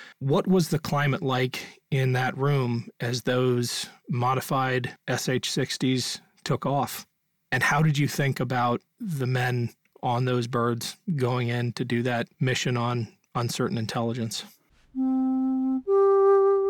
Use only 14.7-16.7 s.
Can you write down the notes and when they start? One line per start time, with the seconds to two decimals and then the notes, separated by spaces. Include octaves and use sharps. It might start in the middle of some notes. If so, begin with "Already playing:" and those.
14.95 C4
15.86 G4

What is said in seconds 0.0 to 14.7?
What was the climate like in that room as those modified SH 60s took off? And how did you think about the men on those birds going in to do that mission on uncertain intelligence?